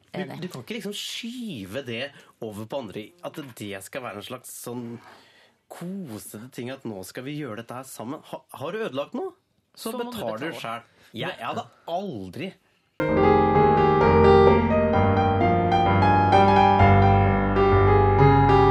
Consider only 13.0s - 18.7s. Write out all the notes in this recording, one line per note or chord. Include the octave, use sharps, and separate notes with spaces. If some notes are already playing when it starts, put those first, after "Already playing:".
Already playing: D#3 A#4 C5
F1
G4
G#4
D#2 G#4
G4
F1 A#4
G4
A#3 A#4
D#5
G2 G5
G5
F3 F5
G5
G2
G#5
G3 G5
G#5
G5
G1 F5
G5
G2
G4
G1
G#4
C#3 G#4
G4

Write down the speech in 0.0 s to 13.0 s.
Du, Enig. du kan ikke liksom skyve det over på andre. At det skal være en slags sånn kosete ting at nå skal vi gjøre dette her sammen. Ha, har du ødelagt noe, så, Så må du betaler du betale. sjøl. Jeg, jeg hadde aldri